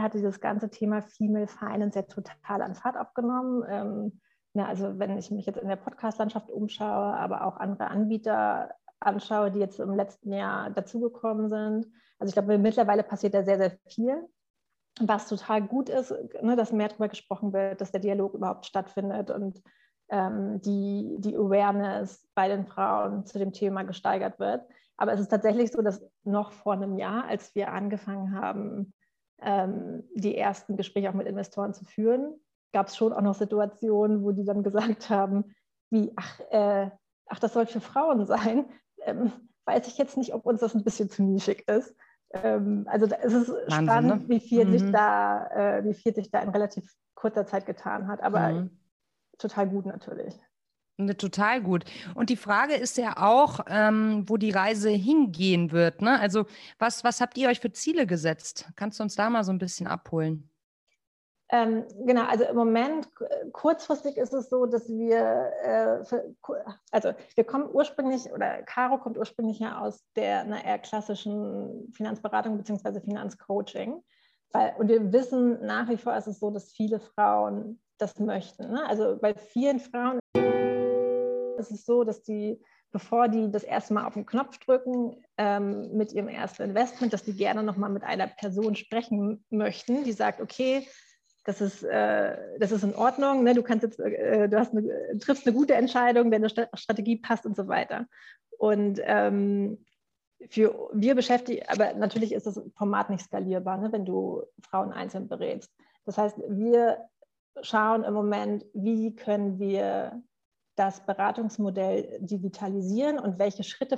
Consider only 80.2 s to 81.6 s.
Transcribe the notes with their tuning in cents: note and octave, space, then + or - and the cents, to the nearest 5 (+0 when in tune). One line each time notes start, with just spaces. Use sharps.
B3 +0 G4 -15